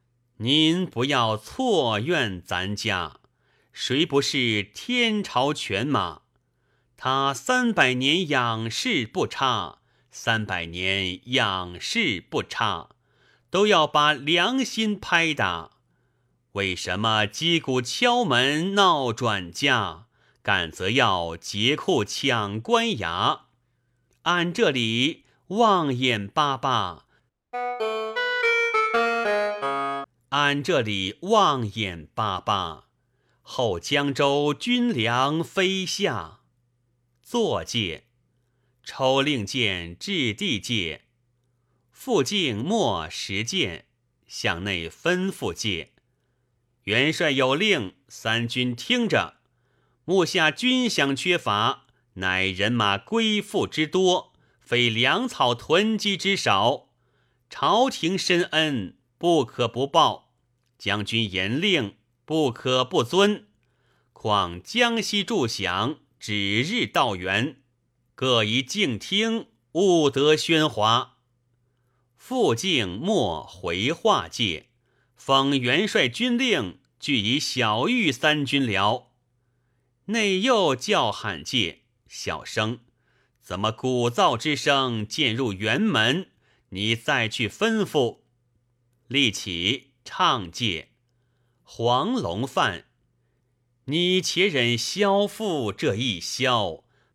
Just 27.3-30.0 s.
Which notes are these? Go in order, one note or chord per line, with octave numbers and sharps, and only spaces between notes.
B3
A3
B4
A#4
A4
A#3
G#3
C#3